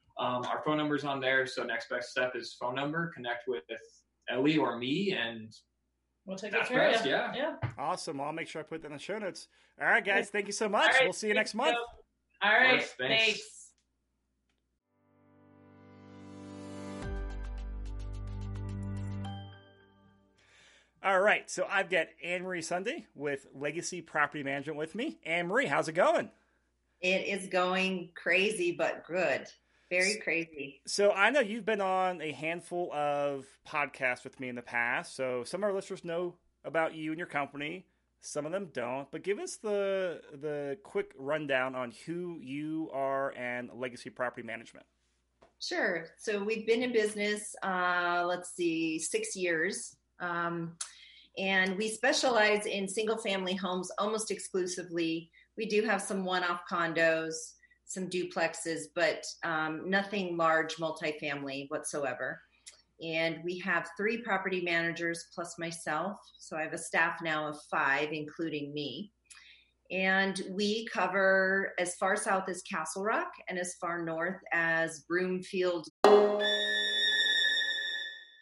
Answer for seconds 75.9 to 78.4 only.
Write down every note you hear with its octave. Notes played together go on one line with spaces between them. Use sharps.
G#3
A6 A#6